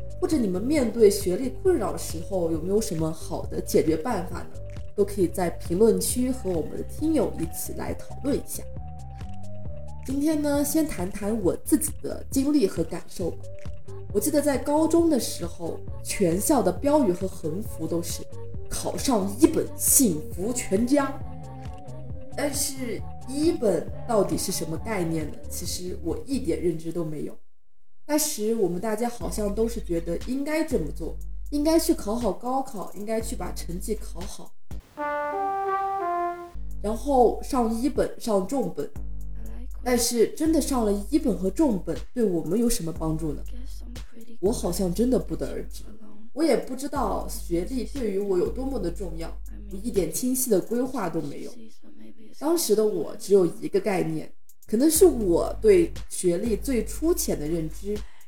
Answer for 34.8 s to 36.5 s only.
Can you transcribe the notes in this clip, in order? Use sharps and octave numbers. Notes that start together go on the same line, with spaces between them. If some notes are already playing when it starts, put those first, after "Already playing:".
D4
G4
G4
F4